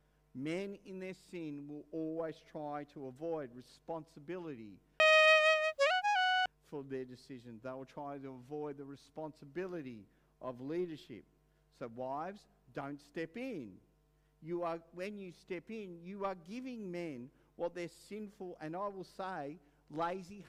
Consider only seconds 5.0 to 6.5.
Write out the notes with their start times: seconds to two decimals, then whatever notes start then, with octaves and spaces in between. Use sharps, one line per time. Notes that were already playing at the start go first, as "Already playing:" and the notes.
Already playing: D#5
5.79 C#5
5.86 D#5
5.90 F#5
6.03 G#5
6.15 F#5